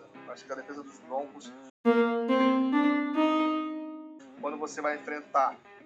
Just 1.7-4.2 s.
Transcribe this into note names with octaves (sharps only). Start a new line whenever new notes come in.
A#3
C4
D4
D#4